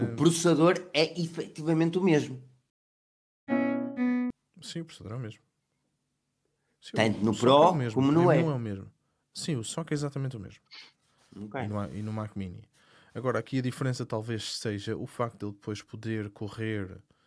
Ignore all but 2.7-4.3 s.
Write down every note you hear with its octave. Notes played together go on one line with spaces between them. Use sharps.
B2 B3 C#4 E4
B3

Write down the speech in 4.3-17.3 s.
Sim, o processador é o mesmo. Sim, Tanto o, no Pro é como no Air. Não é o mesmo. Sim, o SOC é exatamente o mesmo. Okay. E, no, e no Mac Mini. Agora, aqui a diferença talvez seja o facto de ele depois poder correr,